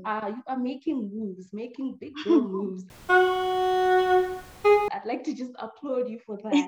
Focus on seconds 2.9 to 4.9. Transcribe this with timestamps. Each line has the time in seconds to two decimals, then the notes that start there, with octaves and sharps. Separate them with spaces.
3.09 F#4
4.65 G#4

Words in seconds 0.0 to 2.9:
are you are making moves, making big moves.